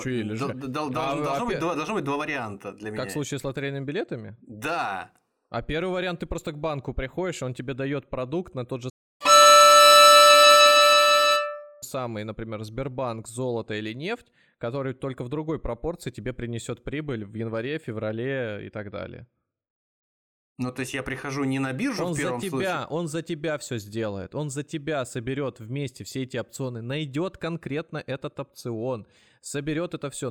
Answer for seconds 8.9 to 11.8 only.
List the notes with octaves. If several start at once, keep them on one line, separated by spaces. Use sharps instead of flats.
D5 E6